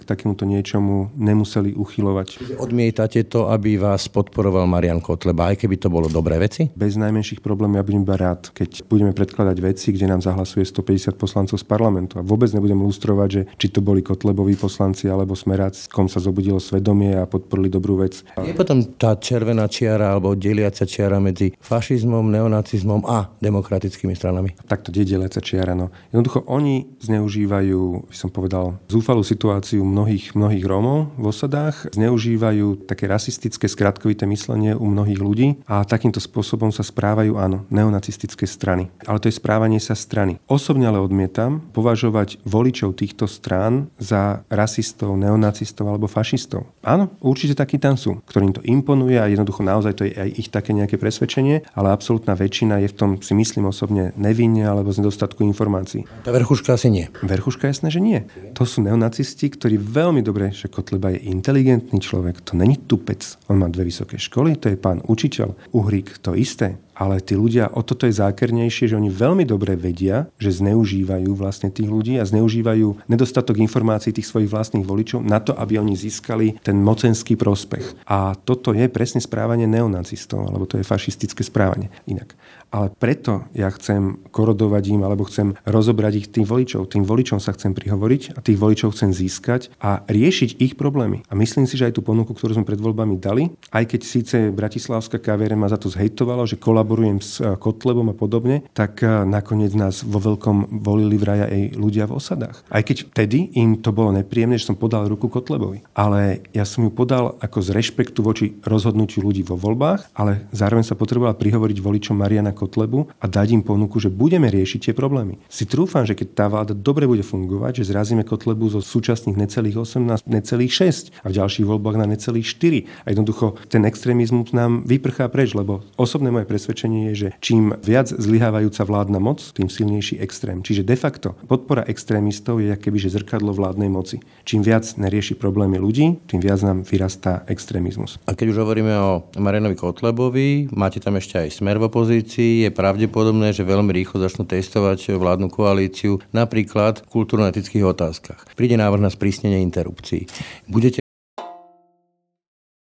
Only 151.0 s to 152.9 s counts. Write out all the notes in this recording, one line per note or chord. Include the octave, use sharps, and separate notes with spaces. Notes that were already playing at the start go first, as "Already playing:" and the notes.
F3 E4